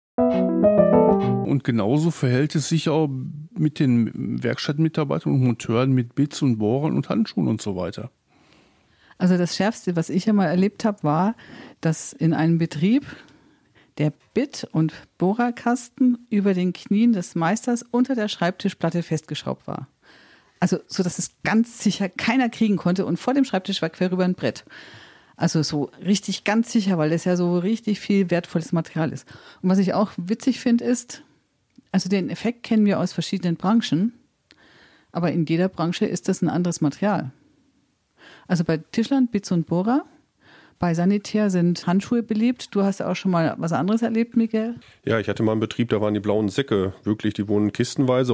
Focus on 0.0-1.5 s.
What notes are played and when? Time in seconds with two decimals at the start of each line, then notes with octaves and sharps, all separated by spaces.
0.18 B3 E5
0.34 F#3
0.49 E4
0.63 G#3 D#5
0.78 F3 D5
0.93 B3 A4
1.08 G3 G4
1.23 B2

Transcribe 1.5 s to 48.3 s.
Und genauso verhält es sich auch mit den Werkstattmitarbeitern und Monteuren mit Bits und Bohrern und Handschuhen und so weiter. Also das Schärfste, was ich einmal erlebt habe, war, dass in einem Betrieb der Bit- und Bohrerkasten über den Knien des Meisters unter der Schreibtischplatte festgeschraubt war. Also so, dass es ganz sicher keiner kriegen konnte und vor dem Schreibtisch war quer über ein Brett. Also so richtig ganz sicher, weil das ja so richtig viel wertvolles Material ist. Und was ich auch witzig finde, ist, also den Effekt kennen wir aus verschiedenen Branchen, aber in jeder Branche ist das ein anderes Material. Also bei Tischlern, Bits und Bohrer, bei Sanitär sind Handschuhe beliebt. Du hast auch schon mal was anderes erlebt, Miguel? Ja, ich hatte mal einen Betrieb, da waren die blauen Säcke wirklich, die wurden kistenweise,